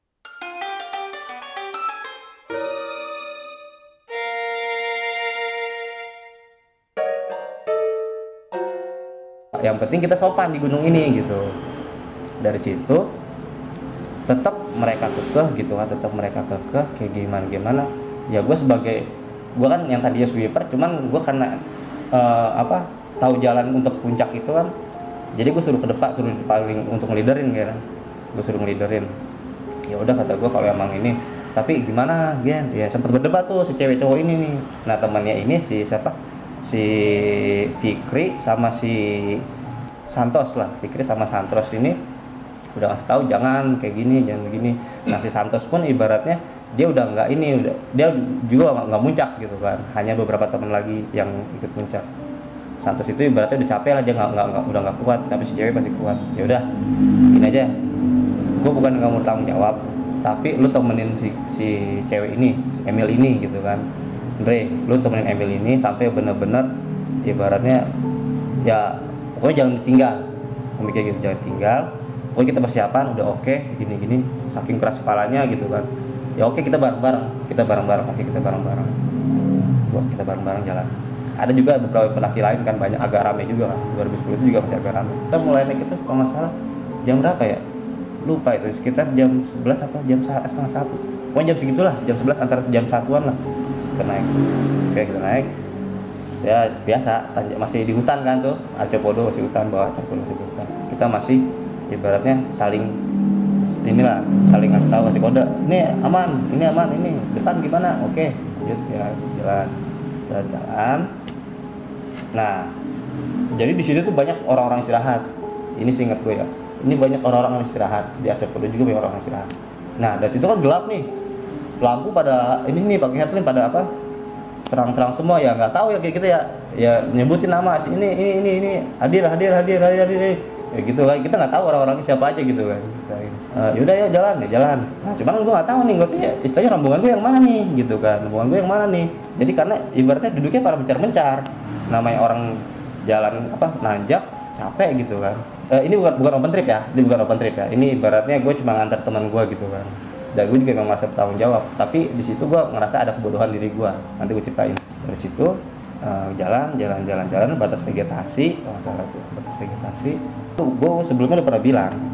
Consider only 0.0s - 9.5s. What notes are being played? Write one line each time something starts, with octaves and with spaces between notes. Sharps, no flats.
F6
F4
G4
F5
G4
D5
B3
C#5
G4
E6
G#5
C5
E4 A#4 C#5 D5 D#6
A#4 F5
A#4 C#5 D#5 F#5
C5 D5 A#5
A4 D5 D#5
F4 F#4 C5 A#5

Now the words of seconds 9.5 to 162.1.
Yang penting kita sopan di gunung ini gitu. Dari situ tetap mereka kekeh gitu kan tetap mereka kekeh kayak gimana gimana ya gue sebagai gue kan yang tadinya sweeper cuman gue karena uh, apa tahu jalan untuk puncak itu kan. Jadi gue suruh ke depan suruh paling untuk ngeliderin kan. Gue suruh ngeliderin ya udah kata gue kalau emang ini. Tapi gimana Gen? Ya sempat berdebat tuh si cewek cowok ini nih. Nah temannya ini si siapa? Si Fikri sama si Santos lah. Fikri sama Santos ini udah ngasih tahu jangan kayak gini jangan begini. Nah si Santos pun ibaratnya dia udah nggak ini udah dia juga nggak muncak gitu kan. Hanya beberapa teman lagi yang ikut muncak. Santos itu ibaratnya udah capek lah dia nggak nggak udah nggak kuat tapi si cewek masih kuat. Ya udah gini aja. Gue bukan nggak mau tanggung jawab tapi lu temenin si si cewek ini si Emil ini gitu kan. Andre lu temenin Emil ini sampai bener-bener ibaratnya ya pokoknya jangan tinggal kayak gitu jangan tinggal pokoknya kita persiapan udah oke okay, gini-gini saking keras kepalanya gitu kan ya oke kita bareng-bareng. Kita bareng-bareng oke kita bareng-bareng. Buat kita bareng-bareng jalan. Ada juga beberapa pendaki lain kan banyak agak rame juga kan. 2010 itu juga masih agak rame. Kita mulai naik itu kalau nggak salah jam berapa ya? Lupa itu sekitar jam 11 apa jam setengah satu. Pokoknya jam segitulah jam 11 antara jam satuan lah. Kita naik. Oke kita naik. Saya biasa tanjak masih di hutan kan tuh. Arcopodo masih hutan bawah Arcopodo masih hutan. Kita masih ibaratnya saling inilah saling ngasih tahu kasih kode. Ini aman ini aman ini depan gimana? Oke. Lanjut ya jalan. Jalan jalan. Nah jadi di situ tuh banyak orang-orang istirahat. Ini sih ingat gue ya. Ini banyak orang-orang istirahat. Di Arcopodo juga banyak orang istirahat. Nah dari situ kan gelap nih. Lampu pada ini nih pakai headlamp pada apa? Terang-terang semua ya. Nggak tahu ya kayak kita ya. Ya nyebutin nama sih ini ini ini ini. Hadir hadir hadir hadir, hadir ya gitu kan kita nggak tahu orang-orangnya siapa aja gitu kan. Uh, yaudah ya jalan ya jalan. Nah cuman gue nggak tahu nih gue tuh ya istilahnya rombongan gue yang mana nih gitu kan. Rombongan gue yang mana nih. Jadi karena ibaratnya duduknya para mencar-mencar. Namanya orang jalan apa nanjak capek gitu kan. Uh, ini bukan bukan open trip ya ini bukan open trip ya. Ini ibaratnya gue cuma ngantar teman gue gitu kan. Dan gue juga memang merasa bertanggung jawab. Tapi di situ gue ngerasa ada kebodohan diri gue nanti gue ceritain. Dari situ uh, jalan jalan jalan jalan batas vegetasi kalau salah tuh batas vegetasi. Tuh gue sebelumnya udah pernah bilang